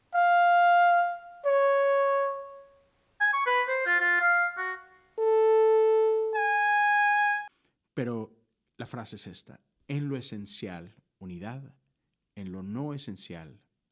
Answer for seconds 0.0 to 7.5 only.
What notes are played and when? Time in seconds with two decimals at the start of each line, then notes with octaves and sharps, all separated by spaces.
0.15 F5
1.46 C#5
3.20 G#5
3.33 C#6
3.46 B4
3.68 C5
3.86 F4
4.00 F4
4.20 F5
4.58 F#4
5.19 A4
6.36 G#5